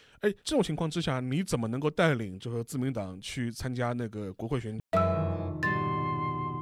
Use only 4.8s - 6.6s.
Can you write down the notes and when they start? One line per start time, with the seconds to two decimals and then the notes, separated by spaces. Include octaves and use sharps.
4.93 F#2 E3 G#3 E5 E6
5.11 F2 C3 D#3
5.63 F1 G#2 B2 G3 C6 A6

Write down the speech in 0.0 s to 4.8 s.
哎，这种情况之下，你怎么能够带领这个自民党去参加那个国会选举？